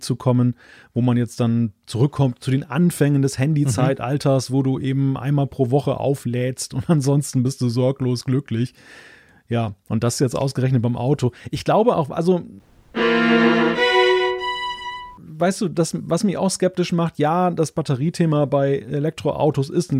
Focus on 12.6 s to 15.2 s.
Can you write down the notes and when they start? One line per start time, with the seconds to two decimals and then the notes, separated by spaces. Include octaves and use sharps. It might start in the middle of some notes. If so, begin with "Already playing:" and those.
12.96 E3 A#3 F4
13.77 F#4 B4 B5
14.37 B5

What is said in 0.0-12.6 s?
zu kommen, wo man jetzt dann zurückkommt zu den Anfängen des Handyzeitalters, mhm. wo du eben einmal pro Woche auflädst und ansonsten bist du sorglos glücklich. Ja, und das jetzt ausgerechnet beim Auto. Ich glaube auch, also,